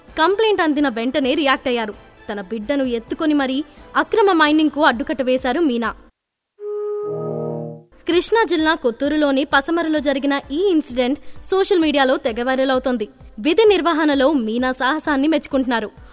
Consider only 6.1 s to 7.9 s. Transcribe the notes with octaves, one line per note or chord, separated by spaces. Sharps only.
G#4
A#2 D#3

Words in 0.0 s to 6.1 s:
కంప్లైంట్ అందిన వెంటనే రియాక్ట్ అయ్యారు. తన బిడ్డను ఎత్తుకొని మరీ అక్రమ మైనింగ్కు అడ్డుకట్ట వేశారు మీనా.